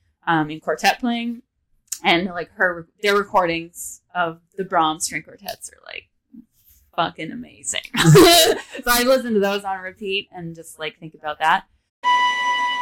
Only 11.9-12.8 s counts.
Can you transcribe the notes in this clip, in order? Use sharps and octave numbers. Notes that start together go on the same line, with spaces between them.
B5